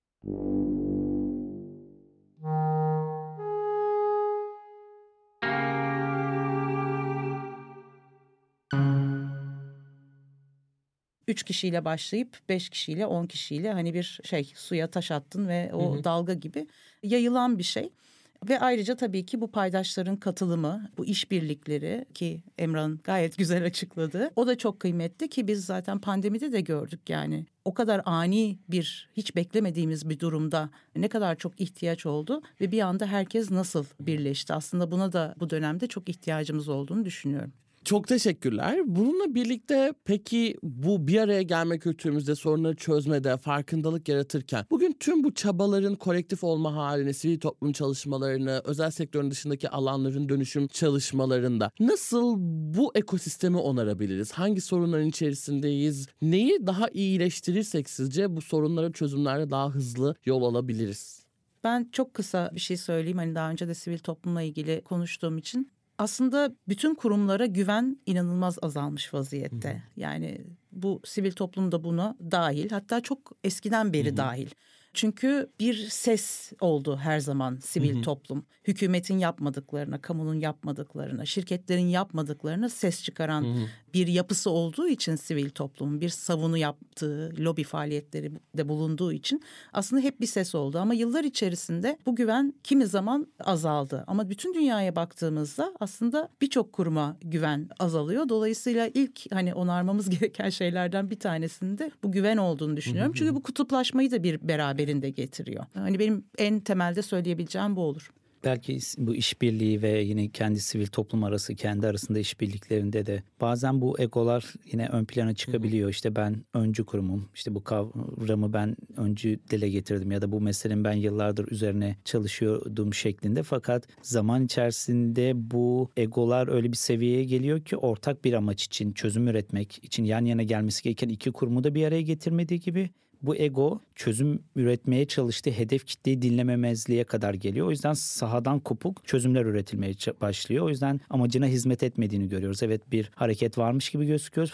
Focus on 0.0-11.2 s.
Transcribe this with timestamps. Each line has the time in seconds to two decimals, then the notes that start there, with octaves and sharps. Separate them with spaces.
0.24 G1
0.66 G1
2.40 D#3
3.38 G#4
5.43 C#3 A#3 G4
8.71 C#3 F#6